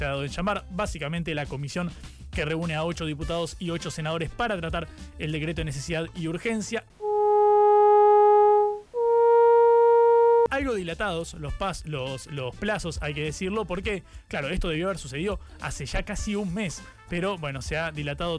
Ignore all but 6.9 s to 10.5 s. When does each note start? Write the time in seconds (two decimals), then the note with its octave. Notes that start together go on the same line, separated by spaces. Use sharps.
7.03 G#4
8.96 A#4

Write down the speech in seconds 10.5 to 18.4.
Algo dilatados los, los, los plazos, hay que decirlo, porque, claro, esto debió haber sucedido hace ya casi un mes pero bueno, se ha dilatado